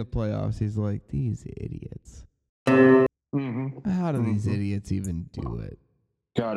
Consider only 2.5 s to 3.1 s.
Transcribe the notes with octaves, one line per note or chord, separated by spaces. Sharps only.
C3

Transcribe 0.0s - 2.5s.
the playoffs, he's like these idiots.